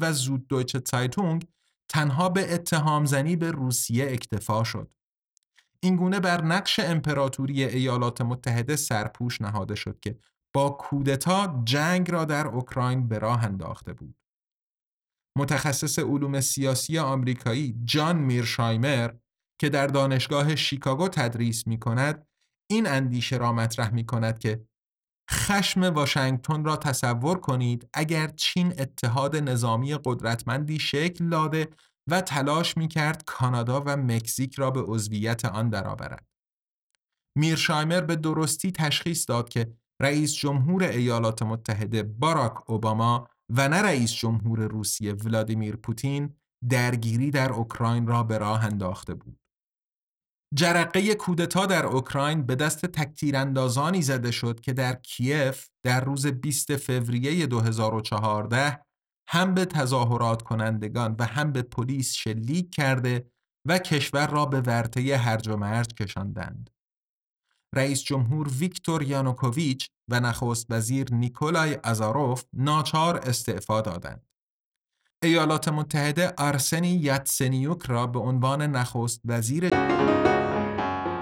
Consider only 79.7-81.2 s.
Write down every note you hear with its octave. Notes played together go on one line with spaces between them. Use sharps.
C#2 F#4
F4
C#3 G#3
D#4
C#2 F#4
C#3 G#3
F#2
F3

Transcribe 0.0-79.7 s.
و Süddeutsche Zeitung تنها به اتهام زنی به روسیه اکتفا شد. اینگونه بر نقش امپراتوری ایالات متحده سرپوش نهاده شد که با کودتا جنگ را در اوکراین به راه انداخته بود. متخصص علوم سیاسی آمریکایی جان میرشایمر که در دانشگاه شیکاگو تدریس می کند این اندیشه را مطرح می کند که خشم واشنگتن را تصور کنید اگر چین اتحاد نظامی قدرتمندی شکل داده و تلاش می کرد کانادا و مکزیک را به عضویت آن درآورد. میرشایمر به درستی تشخیص داد که رئیس جمهور ایالات متحده باراک اوباما و نه رئیس جمهور روسیه ولادیمیر پوتین درگیری در اوکراین را به راه انداخته بود. جرقه کودتا در اوکراین به دست تکتیراندازانی زده شد که در کیف در روز 20 فوریه 2014 هم به تظاهرات کنندگان و هم به پلیس شلیک کرده و کشور را به ورطه هرج و مرج کشاندند. رئیس جمهور ویکتور یانوکوویچ و نخست وزیر نیکولای ازاروف ناچار استعفا دادند. ایالات متحده آرسنی یتسنیوک را به عنوان نخست وزیر